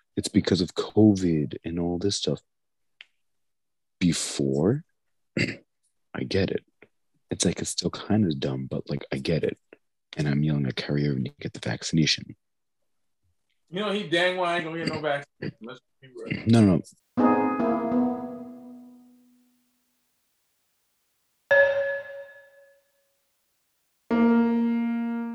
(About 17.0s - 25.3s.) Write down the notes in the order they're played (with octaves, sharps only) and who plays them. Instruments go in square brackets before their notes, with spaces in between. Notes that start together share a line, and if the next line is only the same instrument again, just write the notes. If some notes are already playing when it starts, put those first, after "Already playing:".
[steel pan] B3 C4 D#4 G#4
A#3 E4
B3
[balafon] C#5
[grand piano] A#3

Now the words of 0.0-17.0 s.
it's because of COVID and all this stuff. Before, I get it it's like it's still kind of dumb, but like I get it. And I'm yelling at Kyrie Irving to get the vaccination. You know, he dang well ain't gonna get no vaccine. No, no,